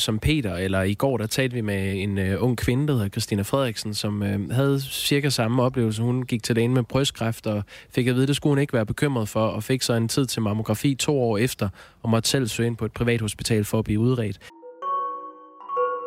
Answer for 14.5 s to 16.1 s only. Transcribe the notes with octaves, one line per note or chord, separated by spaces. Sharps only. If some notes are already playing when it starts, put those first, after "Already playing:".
Already playing: E4
B4
F#4 C#5 C#6
D#4
D#4
C#5
F#4 B5
C#6
D#4 B4 B5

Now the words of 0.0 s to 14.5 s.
som Peter, eller i går der talte vi med en øh, ung kvinde, der hedder Christina Frederiksen, som øh, havde cirka samme oplevelse. Hun gik til lægen med brystkræft og fik at vide, at det skulle hun ikke være bekymret for, og fik så en tid til mammografi to år efter, og måtte selv søge ind på et privat hospital for at blive udredt.